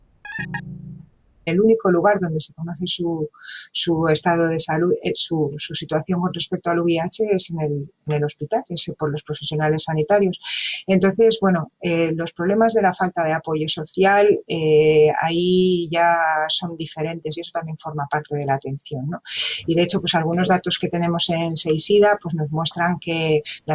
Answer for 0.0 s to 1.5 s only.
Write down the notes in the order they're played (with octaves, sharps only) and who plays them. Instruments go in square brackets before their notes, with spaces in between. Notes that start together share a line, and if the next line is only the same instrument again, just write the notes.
[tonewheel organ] G#5
A5
[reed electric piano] C#2 C3 D#3 F#3 [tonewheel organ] G#5 A#5
[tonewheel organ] G#5 A#5